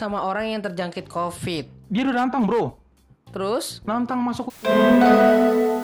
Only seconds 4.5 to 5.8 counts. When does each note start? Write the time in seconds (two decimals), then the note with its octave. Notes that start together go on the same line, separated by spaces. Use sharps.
4.65 G#3 A3 B3 C5 E5
5.01 A4 D#5 F#5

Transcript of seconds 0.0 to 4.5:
sama orang yang terjangkit COVID. Dia udah nantang bro Terus nantang masuk